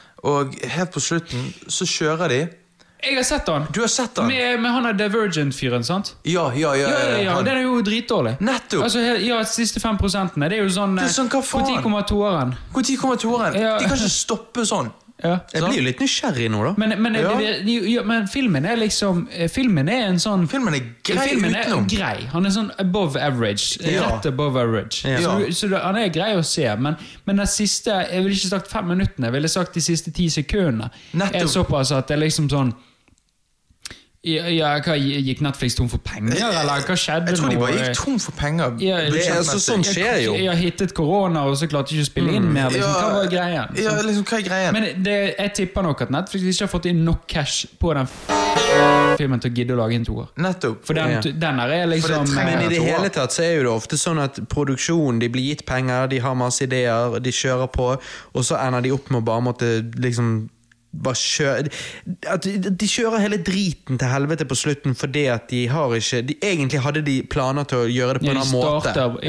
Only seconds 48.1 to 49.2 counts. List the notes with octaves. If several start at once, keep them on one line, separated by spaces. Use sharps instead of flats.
G2 G#3
F#3 A#3 A4
D3 B4 C#5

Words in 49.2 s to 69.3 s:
filmen til å gidde å lage en toer. Nettopp. For den, Ja. den er liksom For det Men i det hele tatt så er jo det ofte sånn at produksjonen, de blir gitt penger, de har masse ideer, de kjører på, og så ender de opp med å bare måtte liksom bare kjører at de, kjører hele driten til helvete på slutten fordi at de har ikke de, Egentlig hadde de planer til å gjøre det på ja, en annen starter, måte.